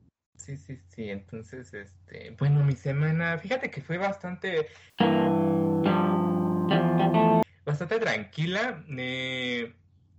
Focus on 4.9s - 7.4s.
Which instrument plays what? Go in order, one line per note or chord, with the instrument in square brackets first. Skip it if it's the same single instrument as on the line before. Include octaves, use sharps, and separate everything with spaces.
[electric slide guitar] G2 E3 A#3
G2 F3 G3
E2 D3 F3 G3
G3
A3